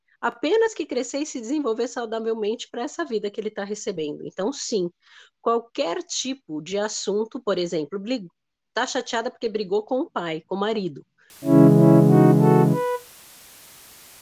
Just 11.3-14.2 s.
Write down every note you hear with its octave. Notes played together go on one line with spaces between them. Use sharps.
C#3 E3 G#3 C#4 E4
C#4 E4
D#4 F#4
F#4 A4
B4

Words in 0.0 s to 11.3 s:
apenas que crescer e se desenvolver saudavelmente para essa vida que ele está recebendo. Então, sim, qualquer tipo de assunto, por exemplo, está chateada porque brigou com o pai, com o marido,